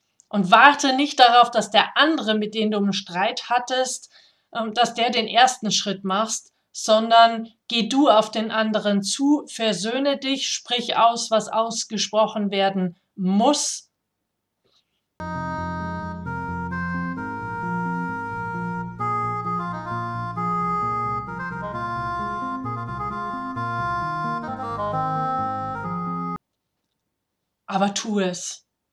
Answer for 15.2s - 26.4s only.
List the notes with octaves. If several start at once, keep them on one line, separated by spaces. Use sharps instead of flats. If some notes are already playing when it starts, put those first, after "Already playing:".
Already playing: F2 D#4
C3
F2
G#3
F2
C3 A#4
F2
F3 C5
C4
G#2 A#4
A#1
F3
C4
G#2
A#1
F3
A#1
A#2 G#4
A#1
F3 G#4
F4
A#1 D#4
F4
A#2
A#1
F3 G#4
C2
A#2
C2
F3 A#4
C5
C2 A#4
G#3
A#2 F4
C2
G#3
C4
A#2 G#4
F4
C2 F4
G#4
G#3 F4
C4
A#2 F4
C2
D#3
A#3
D#4
G#2 C4
C4
A#3
G#1
G#3
D#3 C4
A#3
G#2
G#1
A#4
F3 G#4
C4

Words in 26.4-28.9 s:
aber tu es.